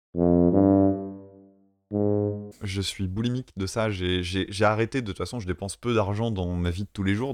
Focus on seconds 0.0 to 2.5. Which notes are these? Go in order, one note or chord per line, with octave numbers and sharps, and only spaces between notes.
F2
G2
G#2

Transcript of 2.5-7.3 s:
Je suis boulimique de ça. J'ai arrêté. De toute façon, je dépense peu d'argent dans ma vie de tous les jours.